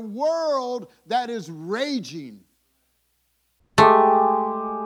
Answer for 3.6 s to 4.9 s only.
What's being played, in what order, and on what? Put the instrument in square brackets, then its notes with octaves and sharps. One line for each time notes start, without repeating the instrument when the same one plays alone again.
[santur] G#3 G4 [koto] A3